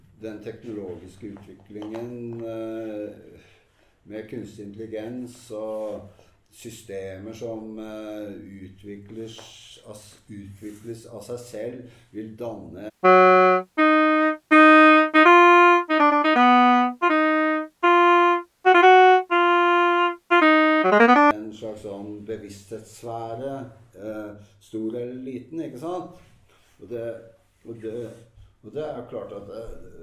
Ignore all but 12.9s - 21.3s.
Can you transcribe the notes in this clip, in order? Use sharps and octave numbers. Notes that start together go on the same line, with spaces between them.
F#3
D#4
D#4
D#4
F4
D#4
D4
D4
D#4
B3
F4
D#4
F4
F#4
F4
F#4
F4
F4
D#4
F#3
G#3
A#3
B3
D4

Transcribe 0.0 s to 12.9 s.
den teknologiske utviklingen uh, med kunstig intelligens og systemer som uh, utvikles, utvikles, av seg selv, vil danne